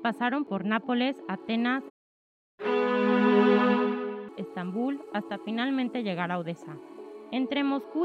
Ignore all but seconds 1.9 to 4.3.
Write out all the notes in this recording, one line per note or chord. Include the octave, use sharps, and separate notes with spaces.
G#3 B3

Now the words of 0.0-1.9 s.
pasaron por Nápoles, Atenas,